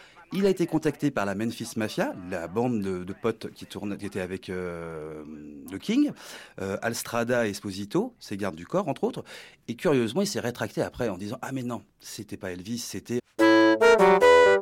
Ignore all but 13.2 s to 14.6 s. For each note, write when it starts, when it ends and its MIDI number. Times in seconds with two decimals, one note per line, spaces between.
13.39 13.73 45
13.39 13.73 64
13.81 13.96 57
13.81 13.93 70
13.99 14.16 54
13.99 14.15 55
14.21 14.43 40
14.21 14.54 71
14.45 14.56 55